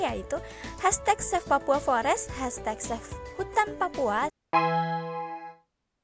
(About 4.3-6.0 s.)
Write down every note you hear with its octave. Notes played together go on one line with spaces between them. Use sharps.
E3 G#5 C6 E6 B6